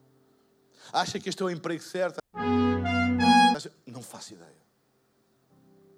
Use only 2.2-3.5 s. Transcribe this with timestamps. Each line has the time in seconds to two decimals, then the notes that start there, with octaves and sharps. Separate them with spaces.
2.36 F#2 B3 G#4
2.85 F5
3.19 F#3 A#3 B3 G#5